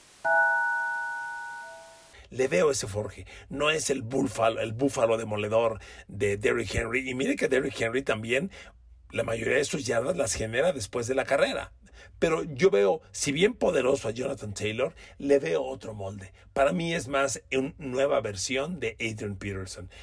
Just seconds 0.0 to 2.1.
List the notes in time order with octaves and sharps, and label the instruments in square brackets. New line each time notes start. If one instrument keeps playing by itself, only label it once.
[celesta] E5 G#5 A#5 F#6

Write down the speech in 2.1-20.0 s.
Le veo ese forje. No es el búfalo, el búfalo demoledor de Derrick Henry. Y mire que Derrick Henry también, la mayoría de sus yardas las genera después de la carrera. Pero yo veo, si bien poderoso a Jonathan Taylor, le veo otro molde. Para mí es más una nueva versión de Adrian Peterson.